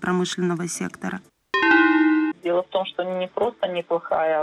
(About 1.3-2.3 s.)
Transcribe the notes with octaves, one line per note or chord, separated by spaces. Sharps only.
G4
E4
D#4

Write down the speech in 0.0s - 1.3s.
промышленного сектора?